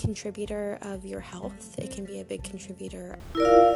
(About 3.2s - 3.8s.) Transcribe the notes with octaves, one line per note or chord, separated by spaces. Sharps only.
E4 F4 A#4 D5 F5